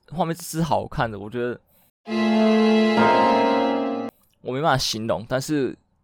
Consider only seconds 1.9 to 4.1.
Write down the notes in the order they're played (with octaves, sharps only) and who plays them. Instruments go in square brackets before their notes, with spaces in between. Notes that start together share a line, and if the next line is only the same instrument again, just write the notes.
[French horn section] A#2 A3 [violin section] F4 G#4 E5
[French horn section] A#2 C#4 [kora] A#3 C4 D#4